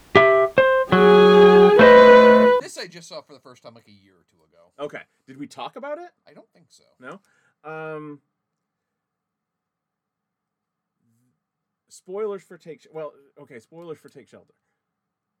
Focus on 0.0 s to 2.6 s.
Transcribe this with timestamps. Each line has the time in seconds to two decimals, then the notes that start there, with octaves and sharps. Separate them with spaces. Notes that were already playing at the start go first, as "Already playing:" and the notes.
0.16 G4 E5
0.58 C5
0.92 F#3 G#4 G#5
1.79 A3 B4 C5 D#5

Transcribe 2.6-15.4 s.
this I just saw for the first time like a year or two ago. okay. Did we talk about it? I don't think so. No. Um spoilers for take well, okay, spoilers for take shelter.